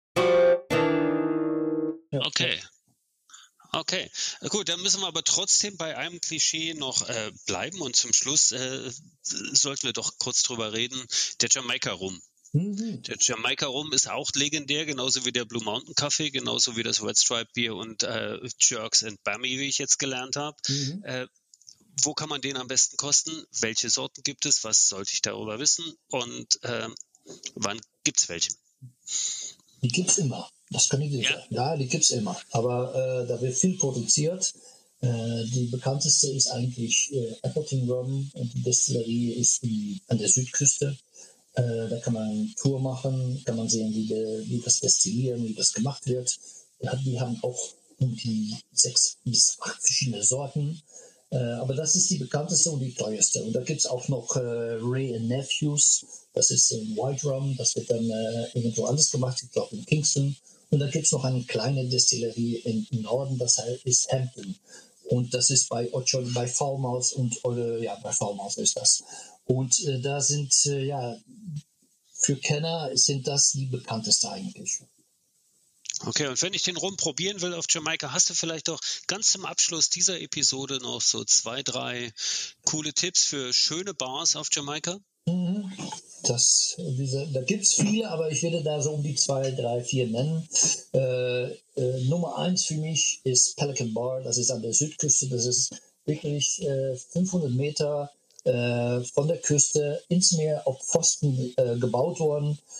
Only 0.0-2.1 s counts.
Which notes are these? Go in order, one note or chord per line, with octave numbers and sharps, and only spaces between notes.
F3 G3 F#4
D#3 E3 D4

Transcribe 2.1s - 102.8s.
Ja, ja, okay. Okay, gut, dann müssen wir aber trotzdem bei einem Klischee noch äh, bleiben und zum Schluss äh, sollten wir doch kurz drüber reden. Der Jamaika Rum. Mhm. Der Jamaika Rum ist auch legendär, genauso wie der Blue Mountain Kaffee, genauso wie das Red Stripe Bier und äh, Jerks and Bammy, wie ich jetzt gelernt habe. Mhm. Äh, wo kann man den am besten kosten? Welche Sorten gibt es? Was sollte ich darüber wissen? Und äh, wann gibt's welche? Die gibt's immer. Das kann ich dir Ja? sagen. Ja, die gibt's immer. Aber äh, da wird viel produziert. Äh, die bekannteste ist eigentlich äh, Appleton Rum die Destillerie ist in, an der Südküste. Äh, da kann man eine Tour machen, kann man sehen, wie, de, wie das destillieren, wie das gemacht wird. Die haben auch um die sechs bis acht verschiedene Sorten. Äh, aber das ist die bekannteste und die teuerste. Und da gibt's auch noch äh, Ray and Nephews. Das ist ein White Rum. Das wird dann äh, irgendwo anders gemacht. Ich glaube in Kingston. Und da gibt's noch eine kleine Destillerie im Norden. Das heißt, ist Hampton. Und das ist bei Ocho, bei Falmouth und äh, ja, bei Falmouth ist das. Und äh, da sind äh, ja für Kenner sind das die bekannteste eigentlich. Okay, und wenn ich den Rum probieren will auf Jamaika, hast du vielleicht doch ganz zum Abschluss dieser Episode noch so zwei, drei coole Tipps für schöne Bars auf Jamaika? Mhm. Das, da gibt's viele, aber ich würde da so um die zwei, drei, vier nennen. Äh, äh, Nummer eins für mich ist Pelican Bar. Das ist an der Südküste. Das ist wirklich äh, 500 Meter äh, von der Küste ins Meer auf Pfosten äh, gebaut worden.